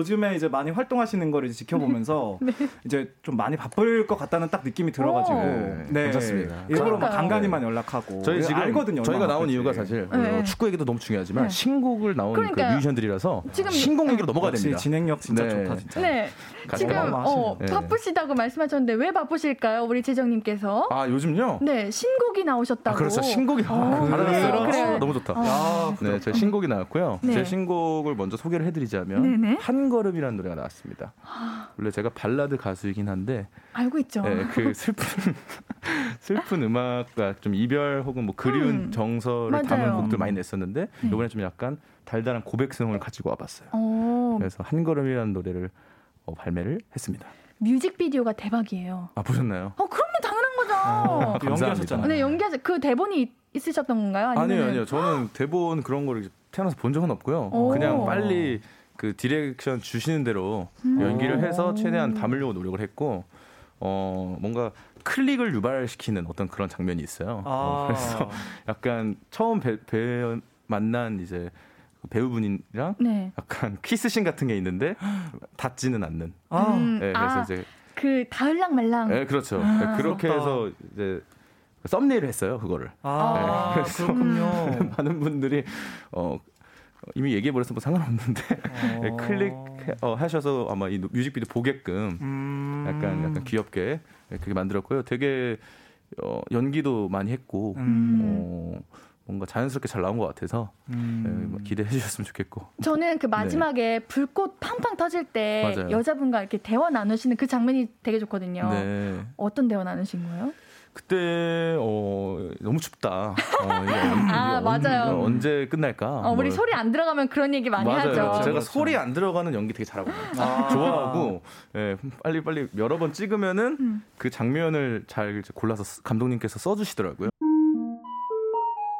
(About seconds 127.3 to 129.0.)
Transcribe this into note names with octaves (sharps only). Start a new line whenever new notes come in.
D#4
A#3
B5
A4
A#5
G#5